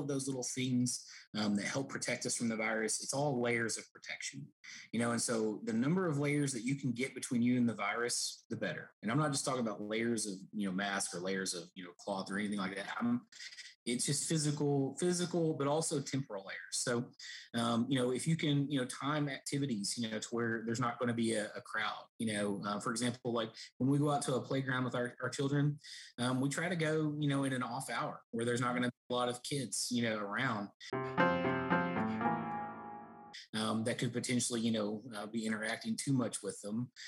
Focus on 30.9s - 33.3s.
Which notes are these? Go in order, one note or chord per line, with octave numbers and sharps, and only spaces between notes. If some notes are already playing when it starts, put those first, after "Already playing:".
C3
F3 C4
C3
F3 C4
A2
E3 A#3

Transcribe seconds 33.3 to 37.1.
um, that could potentially you know uh, be interacting too much with them